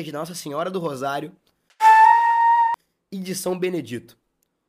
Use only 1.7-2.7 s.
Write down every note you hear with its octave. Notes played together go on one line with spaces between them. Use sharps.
A5
A#5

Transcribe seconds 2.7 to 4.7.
e de São Benedito.